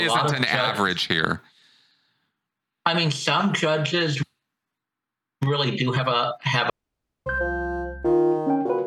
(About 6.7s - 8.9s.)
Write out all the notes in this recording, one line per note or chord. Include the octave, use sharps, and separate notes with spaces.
C2 C5 G6
F3
D#3 F4
C#4 G5
A#2 F#4 B4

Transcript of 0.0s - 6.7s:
isn't an average here. I mean, some judges really do have a have